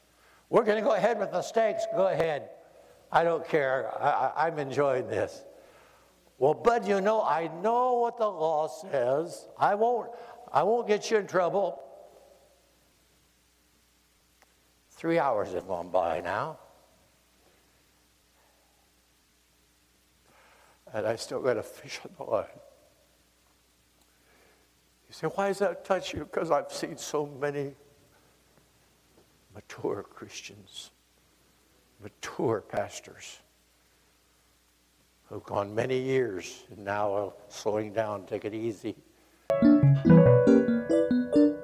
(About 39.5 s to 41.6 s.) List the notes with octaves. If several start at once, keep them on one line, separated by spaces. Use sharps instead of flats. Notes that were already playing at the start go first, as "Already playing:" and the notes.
Already playing: C#5 E5
A#3 D4
C#3
E3 G3 B3 E4 B4
C#5
B2 B4 D5
A#3 C#4 G4 A#4
A#3
E4 B4 D5
B3
D4 A#4 D5